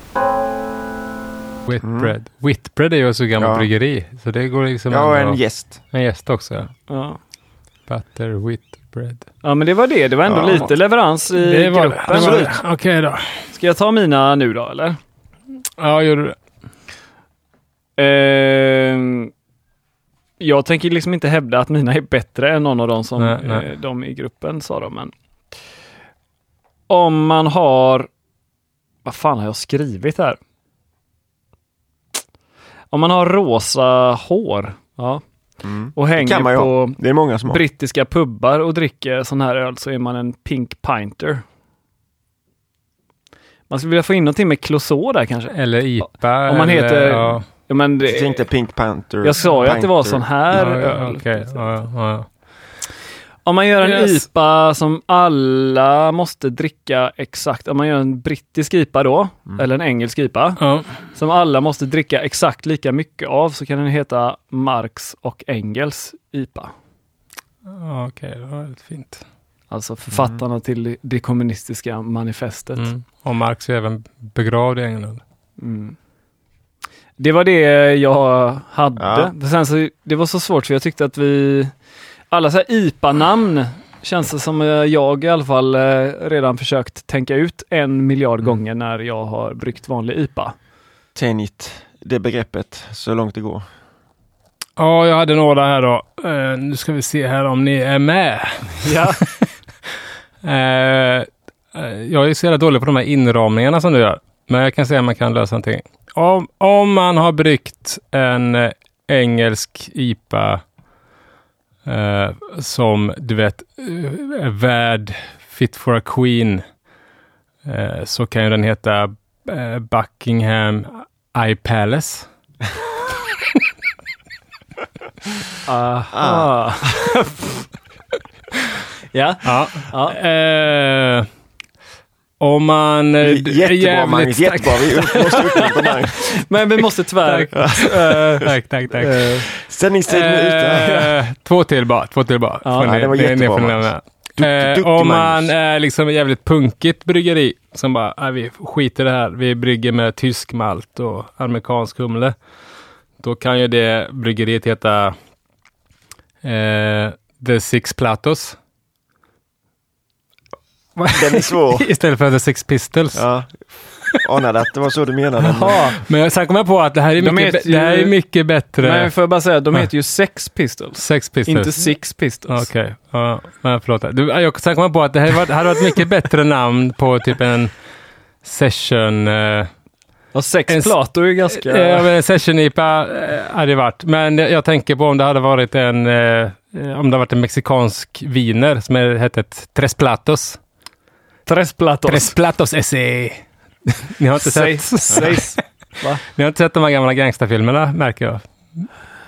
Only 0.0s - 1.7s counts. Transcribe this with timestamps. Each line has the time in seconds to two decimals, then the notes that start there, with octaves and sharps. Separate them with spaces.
0.15 A2 C4 B4 G#5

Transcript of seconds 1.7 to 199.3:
Whitbread. Whitbread är ju så gammalt Ja. bryggeri. Så det går liksom Ja, en gäst. en gäst också. Ja. Ja. Butter Whitbread. ja, men det var det. Det var ändå Ja. lite leverans i Det var det. gruppen. det. var Absolut. det. Okej då. Ska jag ta mina nu då, eller? Ja, gör du det? Ehm, jag tänker liksom inte hävda att mina är bättre än någon av dem som Nej, nej. eh, de i gruppen sa de, men om man har, vad fan har jag skrivit här? Om man har rosa hår, ja, Mm. och hänger man på Det är många som har. brittiska pubbar och dricker sån här öl så är man en pink pinter. Man skulle vilja få in någonting med Clouseau där kanske. Eller IPA. Om man eller, heter- Ja, Ja, men Jag det, tänkte Pink Panther. jag sa ju att det var sån här ja, ja, öl. Ja, ja, ja. Om man gör en Yes. IPA som alla måste dricka exakt, om man gör en brittisk IPA då, Mm. eller en engelsk IPA, Ja. som alla måste dricka exakt lika mycket av, så kan den heta Marx och Engels IPA. Ja, Okej, det var lite fint. Alltså författarna till det kommunistiska manifestet. Mm. Och Marx är även begravd i England. Mm. Det var det jag hade. Ja. Sen så, det var så svårt för jag tyckte att vi, alla så här IPA-namn känns det som eh, jag i alla fall eh, redan försökt tänka ut en miljard Mm. gånger när jag har bryggt vanlig IPA. Tänjt det begreppet så långt det går. Ja, jag hade några här då. Eh, nu ska vi se här om ni är med. Ja. Eh, jag är så jävla dålig på de här inramningarna som du gör. Men jag kan säga att man kan lösa någonting. om, om man har bryggt en engelsk IPA eh, som du vet eh, är värd fit for a queen eh, så kan ju den heta eh, Buckingham Eye Palace. Aha. ja, Ja. ja. Om man... eh, är Jättebra Magnus, stark- jättebra. Vi måste uppmuntra Magnus. Men vi måste tyvärr... eh, Tack, tack, tack. eh, Sändningstiden är ute. Två till bara, två till bara. Ja, ni- det var jättebra, Magnus. Duktig- duktig om Magnus. man är liksom ett jävligt punkigt bryggeri som bara, "Nej, vi skiter i det här, vi brygger med tysk malt och amerikansk humle. Då kan ju det bryggeriet heta eh, The Six Platos. Den är svår. Istället för The Six Pistols. Ja. Anade att det var så du menade. Jaha. Men sen kom jag på att det här är De mycket, bä- det här ju- är mycket bättre. Men får jag bara säga, de Ja. heter ju Sex Pistols. Sex Pistols. Inte Six Pistols. Okej, ja, men förlåt. Du, jag, sen kom jag på att det hade varit, hade varit mycket bättre namn på typ en session... Eh, Ja, sex En s- Plato är ju ganska... eh, men en session IPA eh, hade det varit. Men jag, jag tänker på om det hade varit en... Eh, om det hade varit en mexikansk viner som är- hette ett Tres Platos. Tres Platos. Tres Platos SE. Ni har inte sett? Va? Ni har inte sett de här gamla gangsterfilmerna märker jag.